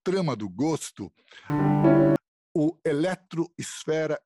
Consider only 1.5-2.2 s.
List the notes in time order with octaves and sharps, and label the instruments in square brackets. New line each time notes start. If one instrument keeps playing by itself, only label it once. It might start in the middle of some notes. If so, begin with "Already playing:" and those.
Already playing: [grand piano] D3
[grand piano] G3 [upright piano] D4
[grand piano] C#4 [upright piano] E4